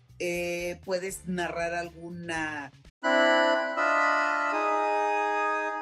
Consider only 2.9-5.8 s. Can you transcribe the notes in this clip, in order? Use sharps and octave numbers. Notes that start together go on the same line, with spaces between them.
C4 D4 E4 B5 F#6
D4 F4 D#5 E5 B5 E6
D#4 G#4 D#6